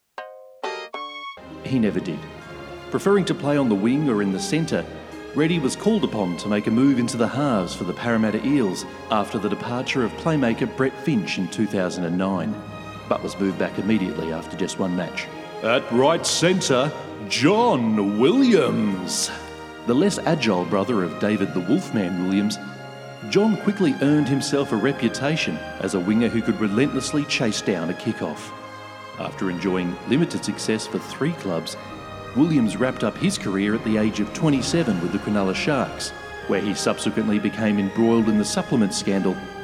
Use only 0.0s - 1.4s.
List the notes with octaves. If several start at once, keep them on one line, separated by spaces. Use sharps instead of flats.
C5 D#5 F#5
F#3 G3 A#3 A4 D#5
D3 C#6